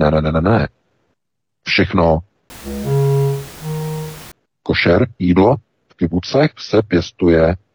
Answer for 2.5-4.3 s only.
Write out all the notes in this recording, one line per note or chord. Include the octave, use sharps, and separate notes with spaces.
C#2
C#3
D#3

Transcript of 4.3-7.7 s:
košer, jídlo kibucech se pěstuje